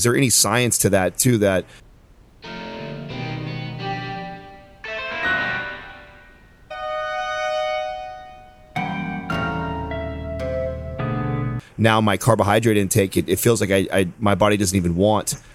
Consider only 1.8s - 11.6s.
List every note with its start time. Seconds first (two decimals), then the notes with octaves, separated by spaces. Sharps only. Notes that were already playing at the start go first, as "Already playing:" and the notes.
2.44 F3 A3 A#5 F6
2.78 D3 A#3
3.10 B2 D#3 G3 C4 B4 G5
3.46 G#3 B3 C5
3.79 F3 G3 D4 G4
4.85 A4 E5
4.99 C5
5.12 A#3 E4
5.23 F2 F#3 F#6 A#6
5.35 B2 G3
6.70 D#5 F#5
8.76 F#2 E3 G3 A#3 F#5 G5 B5
9.30 D#1 A2 C#3 E3 G3 C4 A#5 F6
9.91 E5
10.39 C3
10.99 A1 B2 D3 A3 B3 G#4